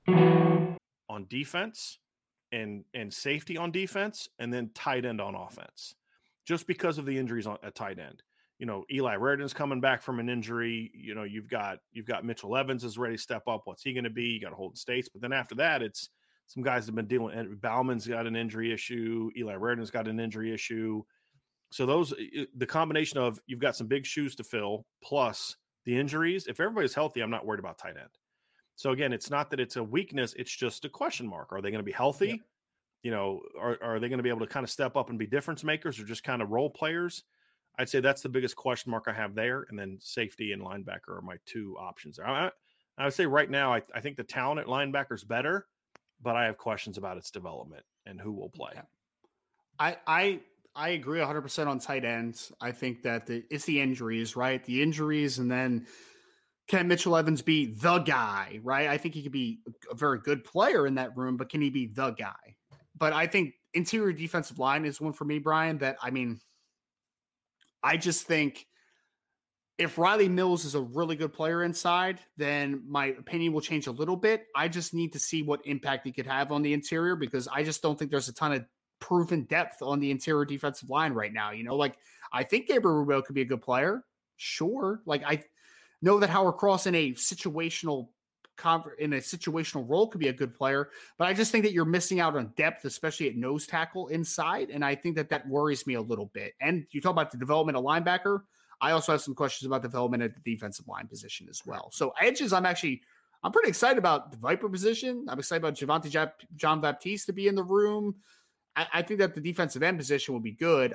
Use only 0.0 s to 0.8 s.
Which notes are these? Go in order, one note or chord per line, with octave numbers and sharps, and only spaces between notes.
E3 F#3 F#4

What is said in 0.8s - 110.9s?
on defense, and and safety on defense, and then tight end on offense. Just because of the injuries on at tight end, you know, Eli Raridon's coming back from an injury. You know, you've got you've got Mitchell Evans is ready to step up. What's he going to be? You got Holden Staes, but then after that, it's some guys have been dealing. Bauman's got an injury issue. Eli Raridon's got an injury issue. So those the combination of you've got some big shoes to fill plus the injuries. If everybody's healthy, I'm not worried about tight end. So again, it's not that it's a weakness; it's just a question mark. Are they going to be healthy? Yep. You know, are are they going to be able to kind of step up and be difference makers, or just kind of role players? I'd say that's the biggest question mark I have there, and then safety and linebacker are my two options there. I, I would say right now, I, I think the talent at linebacker is better but I have questions about its development and who will play. Yeah. I I I agree 100% on tight ends. I think that the, it's the injuries, right? The injuries and then can Mitchell Evans be the guy, right? I think he could be a very good player in that room, but can he be the guy? But I think interior defensive line is one for me, Brian, that I mean I just think if Riley Mills is a really good player inside, then my opinion will change a little bit. I just need to see what impact he could have on the interior because I just don't think there's a ton of proven depth on the interior defensive line right now. You know, like I think Gabriel Rubio could be a good player. Sure. Like I know that Howard Cross in a situational in a situational role could be a good player, but I just think that you're missing out on depth, especially at nose tackle inside, and I think that that worries me a little bit. And you talk about the development of linebacker. I also have some questions about development at the defensive line position as well. So edges, I'm actually I'm pretty excited about the Viper position. I'm excited about Javontae Jap- Jean-Baptiste to be in the room. I, I, think that the defensive end position will be good.